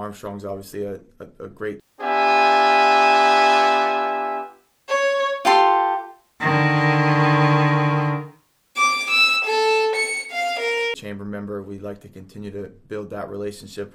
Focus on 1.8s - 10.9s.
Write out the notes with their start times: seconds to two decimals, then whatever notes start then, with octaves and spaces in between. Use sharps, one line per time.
2.01 B3 D4 F4 G4 E5 G#5
4.88 C#5
5.45 F4 G4 A4 C6
6.41 D3 D#3
8.76 D6
9.10 E6
9.45 A4
9.96 C#7
10.31 F5
10.60 A#4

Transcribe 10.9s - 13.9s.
chamber member. We'd like to continue to build that relationship